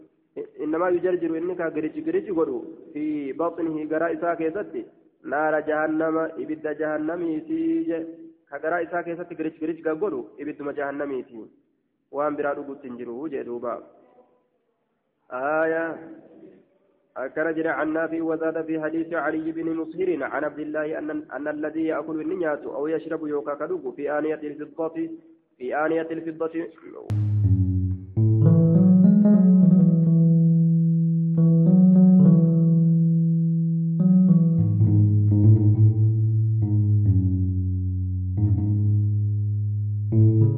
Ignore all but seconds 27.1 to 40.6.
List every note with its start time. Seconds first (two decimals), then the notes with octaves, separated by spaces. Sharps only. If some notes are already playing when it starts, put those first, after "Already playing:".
Already playing: G#2
27.44 F#2
28.17 A2
28.42 D3
28.46 E3
28.75 F#3
29.04 G#3
29.25 G#3
29.34 F#3
29.63 E3
29.71 F#3
29.79 E3
30.06 E3
31.38 E3
31.67 F#3
31.96 F#3
32.20 D3
32.25 E3
34.00 F#3
34.29 E3
34.58 G#2
34.80 A2
34.87 G#2
35.31 G#2
35.43 A2
35.56 G#2
35.75 A2
36.62 G#2
37.06 F#2
38.37 G#2
38.48 F#2
38.58 G#2
40.12 A2
40.41 C#3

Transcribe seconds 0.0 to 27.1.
إنما يجرجر إنك قريج قدو في بطنه قراء إساء كيستي نار جهنم إبد جهنمي تيج كقراء إساء كيستي قريج قريج قدو إبد جهنمي تي وان براد قد تنجروا جدوبا آية أكرجل عن نافع وزاد في حديث علي بن مسهر عن عبد الله أن أن الذي يأكل النيات أو يشرب يوكا كدوب في آنية الفضة في آنية الفضة